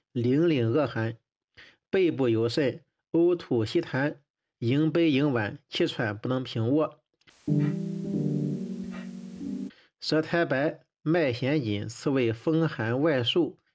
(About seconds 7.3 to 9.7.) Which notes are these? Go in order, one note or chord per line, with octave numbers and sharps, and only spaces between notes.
D3 E3 G3
G3
D3 F#3 A#3
C#4
G3 B3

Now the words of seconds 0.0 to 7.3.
凛凛恶寒，背部有甚，呕吐稀痰，迎杯迎碗，气喘不能平卧，